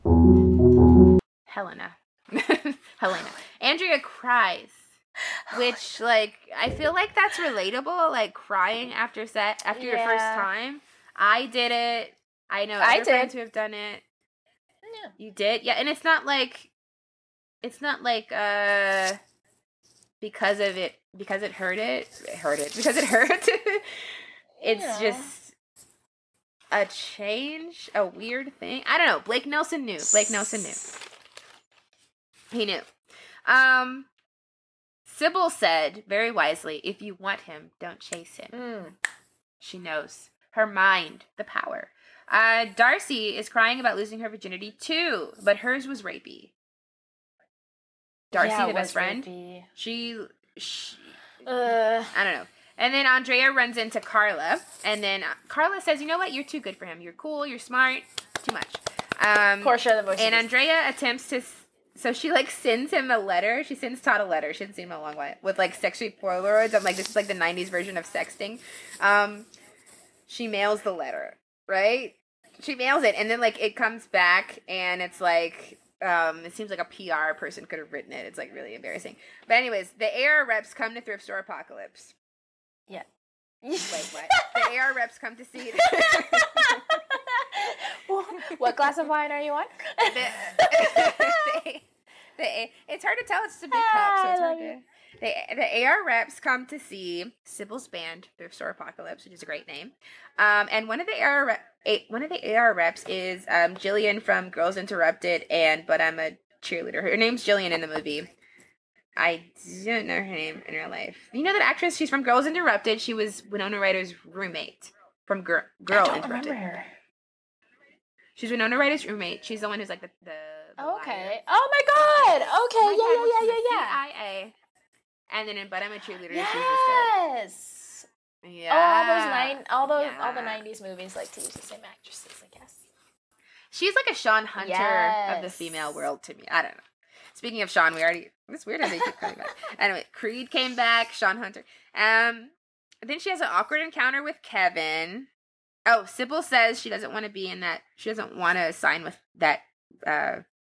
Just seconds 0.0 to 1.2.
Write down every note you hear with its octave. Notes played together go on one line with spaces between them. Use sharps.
E2
F#3
E2
B2
E2
F#3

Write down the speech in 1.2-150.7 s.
Helena. Helena. Andrea cries. Which like I feel like that's relatable, like crying after set after your first time. I did it. I know I did. who have done it. Yeah. You did? Yeah, and it's not like it's not like uh because of it because it hurt it, it hurt it because it hurt. it's Yeah. just a change, a weird thing. I don't know. Blake Nelson knew. Blake Nelson knew. He knew. Um Sybil said very wisely, if you want him, don't chase him. Mm. She knows. Her mind, the power. Uh, Darcy is crying about losing her virginity too, but hers was rapey. Darcy, Yeah, the best friend, she, she, Uh, I don't know. And then Andrea runs into Carla, and then uh, Carla says, "You know what? You're too good for him. You're cool. You're smart. Too much." Um, Portia, the voice. and Andrea attempts to. So she like sends him a letter. She sends Todd a letter. She hasn't seen him in a long while with like sexy Polaroids. I'm like, this is like the '90s version of sexting. Um, she mails the letter, right? She mails it, and then like it comes back, and it's like, um, it seems like a PR person could have written it. It's like really embarrassing. But anyways, the AR reps come to Thrift Store Apocalypse. yeah. Wait, what? the AR reps come to see what glass of wine are you on? the, the, the- it's hard to tell. It's just a big cup, so it's hard to. The, the AR reps come to see Sybil's band, Thrift Store Apocalypse, which is a great name. Um, and one of the AR rep, one of the AR reps is um, Jillian from Girls Interrupted, and but I'm a cheerleader. Her name's Jillian in the movie. I don't know her name in real life. You know that actress? She's from Girls Interrupted. She was Winona Ryder's roommate from Girl Girl I don't Interrupted. remember. She's Winona Ryder's roommate. She's the one who's like the the. the liar. Okay. Oh my god. Okay. My works yeah, yeah, yeah, yeah, CIA. And then in But I'm a Cheerleader, yeah. she's Yes. Yeah. Oh, all those nine, all those, all the '90s movies, like to use the same actresses, I guess. She's like a Shawn Hunter of the female world to me. I don't know. Speaking of Sean, we already. It's weird how they keep coming back. Anyway, Creed came back. Shawn Hunter. Um, then she has an awkward encounter with Kevin. Oh, Sybil says she doesn't want to be in that. She doesn't want to sign with that uh That